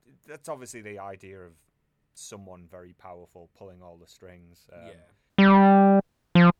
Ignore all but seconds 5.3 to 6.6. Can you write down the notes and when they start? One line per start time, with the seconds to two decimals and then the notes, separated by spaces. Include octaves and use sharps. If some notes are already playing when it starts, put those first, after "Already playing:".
5.38 G3
6.35 F3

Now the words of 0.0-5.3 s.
that's obviously the idea of someone very powerful pulling all the strings. Um, yeah